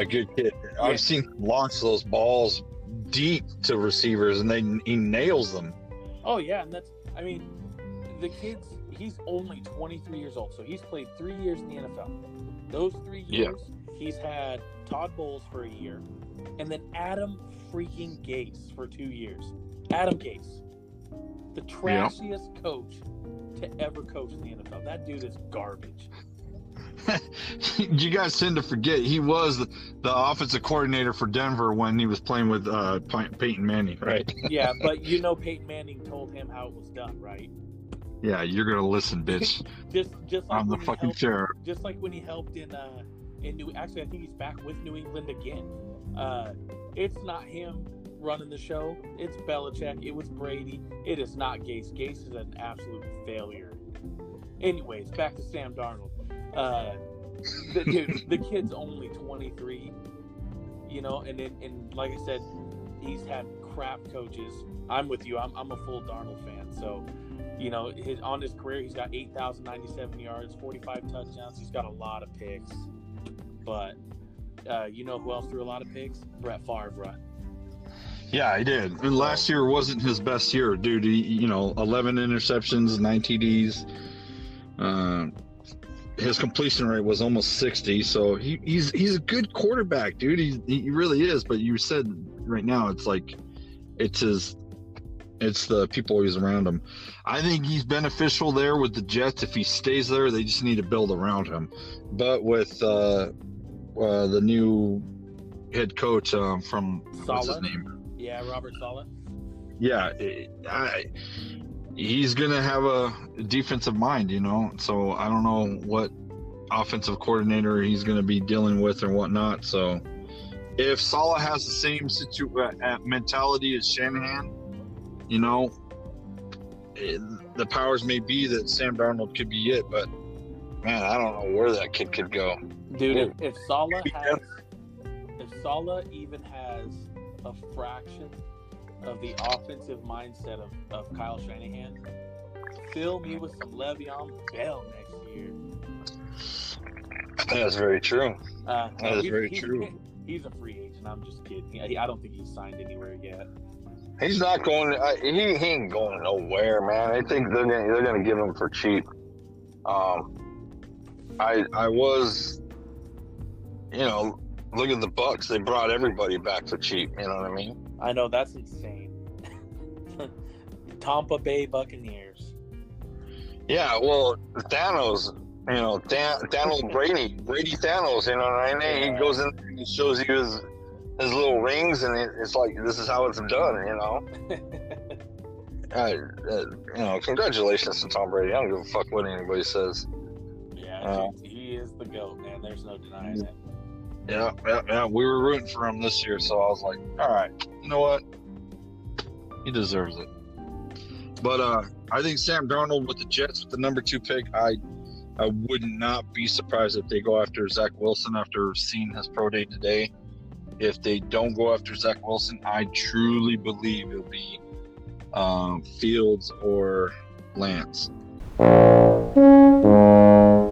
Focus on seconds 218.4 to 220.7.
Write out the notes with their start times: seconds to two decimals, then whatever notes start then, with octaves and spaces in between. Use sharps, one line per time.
218.59 A#1
219.36 C#4
219.84 G#2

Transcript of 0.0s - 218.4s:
good kid. I've seen him launch those balls deep to receivers, and they he nails them. oh yeah, and that's I mean, the kid's he's only 23 years old, so he's played three years in the NFL. Those three Yeah. years, he's had Todd Bowles for a year, and then Adam freaking Gase for two years. Adam Gase, the trashiest coach to ever coach in the NFL. That dude is garbage. you guys tend to forget he was the, offensive coordinator for Denver when he was playing with uh, Pey- Peyton Manning, right? Yeah, but you know Peyton Manning told him how it was done, right? yeah, you're gonna listen, bitch. Just just like I'm the he fucking helped- sheriff. just like when he helped in uh in New actually I think he's back with New England again. Uh it's not him running the show. It's Belichick. It was Brady. It is not Gase. Gase is an absolute failure. Anyways, back to Sam Darnold. Uh the dude, the kid's only 23. You know, and then and like I said, he's had crap coaches. I'm with you. I'm, I'm a full Darnold fan. So, you know, his on his career, he's got 8,097 yards, 45 touchdowns. He's got a lot of picks. But uh, you know who else threw a lot of picks? Brett Favre? Yeah, he did. And last year wasn't his best year, dude. He, you know, 11 interceptions, 9 TDs. Uh, his completion rate was almost 60. So he, he's he's a good quarterback, dude. He, he really is. But you said right now, it's like it's his it's the people he's around him. I think he's beneficial there with the Jets. If he stays there, they just need to build around him. But with uh, uh, the new head coach um, from what's his name? Yeah, Robert Saleh. Yeah, it, I, he's gonna have a defensive mind, you know. So I don't know what offensive coordinator he's gonna be dealing with and whatnot. So if Saleh has the same situ- uh, mentality as Shanahan, you know, it, the powers may be that Sam Darnold could be it, but man, I don't know where that kid could go. Dude, if, if Saleh has, if Saleh even has a fraction of the offensive mindset of, of Kyle Shanahan, fill me with some Le'Veon Bell next year. That's very true. Uh, That is very he's- true. He's a free agent. I'm just kidding. I, I don't think he's signed anywhere yet. He's not going. I, he, he ain't going nowhere, man. I think they're gonna they're gonna give him for cheap. Um, I I was, you know, look at the Bucks. They brought everybody back for cheap. You know what I mean? I know that's insane. Tampa Bay Buccaneers. Yeah. Well, Thanos. You know, Dan, Thanos Brady, Brady Thanos. You know what I mean? He goes in and he shows you his his little rings, and it, it's like this is how it's done. You know. Uh, uh, you know, congratulations to Tom Brady. I don't give a fuck what anybody says. yeah, Uh, he is the goat, man. There's no denying it. Yeah, yeah, yeah. We were rooting for him this year, so I was like, all right, you know what? He deserves it. But uh, I think Sam Darnold with the Jets with the number two pick, I I would not be surprised if they go after Zach Wilson after seeing his pro day today. If they don't go after Zach Wilson, I truly believe it'll be um, Fields or Lance.